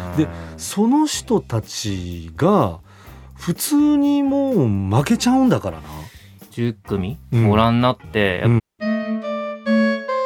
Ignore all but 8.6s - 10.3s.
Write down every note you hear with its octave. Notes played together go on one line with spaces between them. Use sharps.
A3 D#5
D5
A3 C#5
C5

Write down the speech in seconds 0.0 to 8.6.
でうん。その人たちが普通にもう負けちゃうんだからな。10組うん。ご覧になってやっうん。